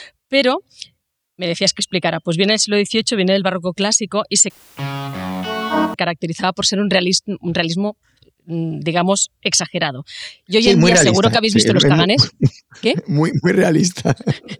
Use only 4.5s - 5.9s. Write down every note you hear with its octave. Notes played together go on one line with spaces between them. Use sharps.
C#3
F#2
A3 F#4
F#2 A3 D#4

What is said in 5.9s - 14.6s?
caracterizaba por ser un realismo, un realismo digamos, exagerado. Y hoy Sí, en muy día realista, seguro que habéis sí, visto los es muy- caganes. ¿Qué? Muy, muy realista.